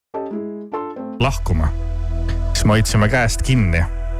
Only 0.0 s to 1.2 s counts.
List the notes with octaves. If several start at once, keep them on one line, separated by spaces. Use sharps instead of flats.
C#4 G4 A4 D#5 A5
G#3 E4 G#4
D4 F4 A4 C6
A3 C4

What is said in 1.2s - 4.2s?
lahkuma, siis me hoidsime käest kinni.